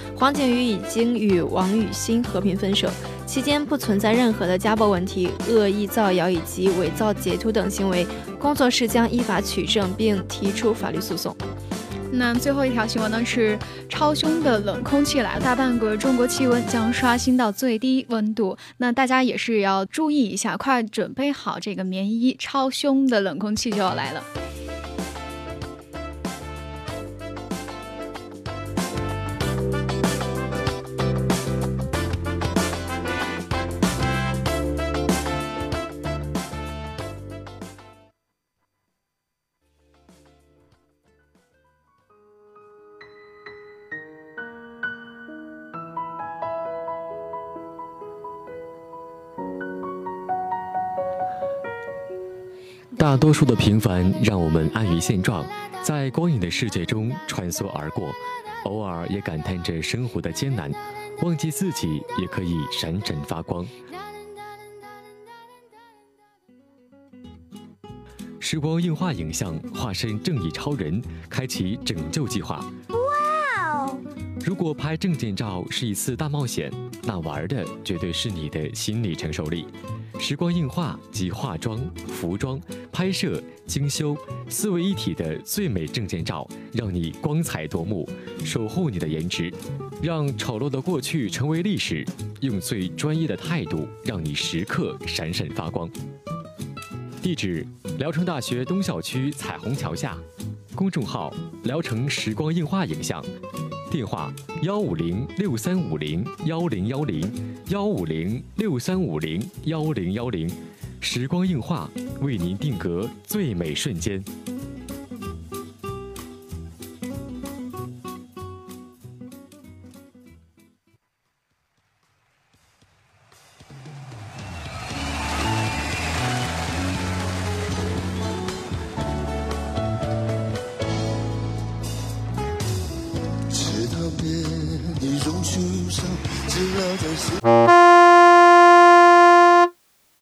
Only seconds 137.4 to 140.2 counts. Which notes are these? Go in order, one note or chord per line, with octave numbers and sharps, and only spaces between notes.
A#2
F4